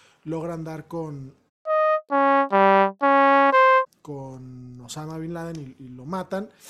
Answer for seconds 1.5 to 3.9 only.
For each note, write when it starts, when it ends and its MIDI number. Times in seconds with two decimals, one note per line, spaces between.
1.67 1.96 75
2.11 2.43 61
2.52 2.86 55
3.03 3.52 61
3.52 3.80 72